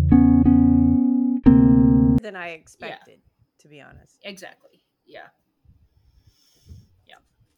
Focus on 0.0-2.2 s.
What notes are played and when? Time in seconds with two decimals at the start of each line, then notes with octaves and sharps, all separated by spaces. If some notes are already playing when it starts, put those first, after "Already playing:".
Already playing: E2 C#3
0.12 B3 C#4
0.45 B3 C#4
1.46 D2 C3 A#3 C4